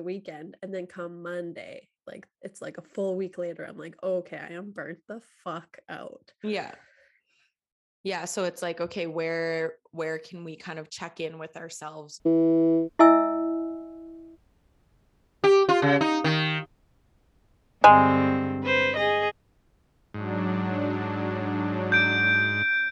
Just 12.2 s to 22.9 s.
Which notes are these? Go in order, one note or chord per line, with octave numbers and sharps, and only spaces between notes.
E3
E4 D#5 E5 G#5 E6
G4
F4
C#3
D#4
D#3
G2 D3 G#3 C4
B4 C5
G#4 D#5
G#2 F#3 D4
G6 D7